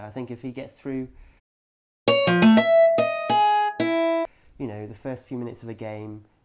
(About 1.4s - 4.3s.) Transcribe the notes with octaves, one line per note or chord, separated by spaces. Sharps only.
C#5
F3
A3
E5
D#5
G#4
E4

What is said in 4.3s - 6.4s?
you know, the first few minutes of a game,